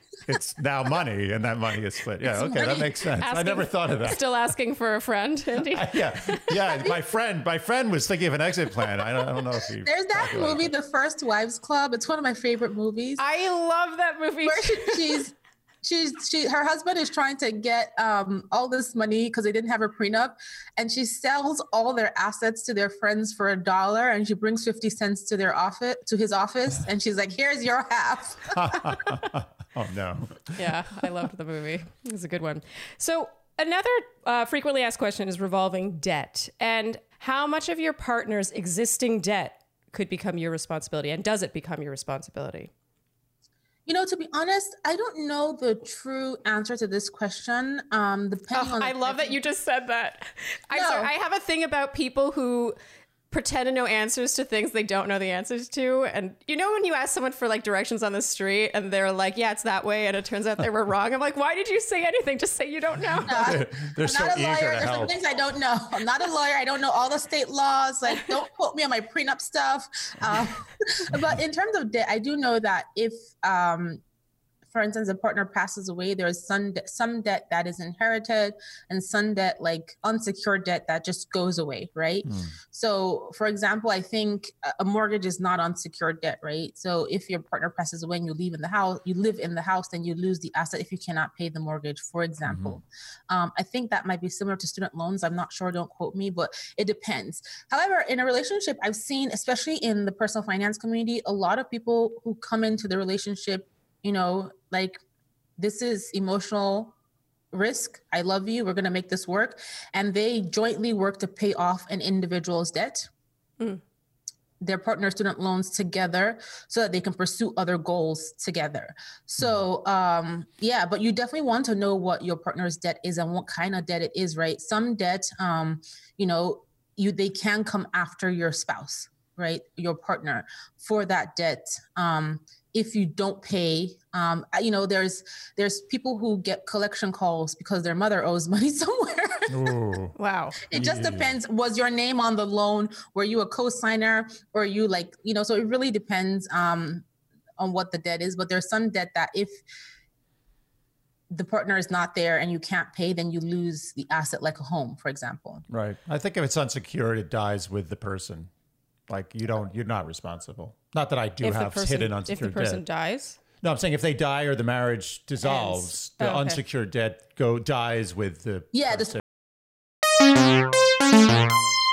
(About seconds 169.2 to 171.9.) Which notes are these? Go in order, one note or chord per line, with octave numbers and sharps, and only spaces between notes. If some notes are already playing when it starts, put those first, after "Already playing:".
D#5
C#4
C3
C5
C#4
A3
A#2
C6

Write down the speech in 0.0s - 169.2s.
it's now money, and that money is split. Yeah, okay, that makes sense. I never thought of that. Still asking for a friend, Andy. yeah, yeah. My friend, my friend was thinking of an exit plan. I don't, I don't know if he. There's that movie, The First Wives Club. It's one of my favorite movies. I love that movie. where she, she's she's she her husband is trying to get um all this money because they didn't have a prenup and she sells all their assets to their friends for a dollar and she brings 50 cents to their office to his office and she's like here's your half Oh no. yeah, I loved the movie. It was a good one. So, another uh, frequently asked question is revolving debt and how much of your partner's existing debt could become your responsibility, and does it become your responsibility? You know to be honest i don't know the true answer to this question um depending Oh, on I love that you just said that. I'm No. sorry. I have a thing about people who pretend to know answers to things they don't know the answers to. And you know when you ask someone for like directions on the street and they're like, "Yeah, it's that way," and it turns out they were wrong. I'm like, "Why did you say anything? Just say you don't know." They're I'm so not a eager lawyer. to There's some things I don't know. I'm not a lawyer. I don't know all the state laws. Like, don't quote me on my prenup stuff. Um, but in terms of debt, I do know that if, um, for instance, a partner passes away, there is some de- some debt that is inherited, and some debt, like unsecured debt, that just goes away, right? So, for example, I think a- mortgage is not unsecured debt, right? So, if your partner passes away and you live in the house, you live in the house, then you lose the asset if you cannot pay the mortgage, for example. Um, I think that might be similar to student loans. I'm not sure. Don't quote me, but it depends. However, in a relationship, I've seen, especially in the personal finance community, a lot of people who come into the relationship, you know, like this is emotional risk. I love you. We're going to make this work. And they jointly work to pay off an individual's debt. Their partner student loans together so that they can pursue other goals together. So, um, yeah, but you definitely want to know what your partner's debt is and what kind of debt it is, right? Some debt, um, you know, you they can come after your spouse, right? Your partner for that debt. Um, if you don't pay, um, you know, there's there's people who get collection calls because their mother owes money somewhere. Ooh. Wow. It just depends. Was your name on the loan? Were you a co-signer or you like, you know, so it really depends um, on what the debt is. But there's some debt that if the partner is not there and you can't pay, then you lose the asset like a home, for example. Right. I think if it's unsecured, it dies with the person. Like you don't, you're not responsible. Not that I do If the have person, hidden if the person debt. dies, No, I'm saying if they die or the marriage dissolves, the Oh, okay. unsecured debt go dies with the Yeah, the person.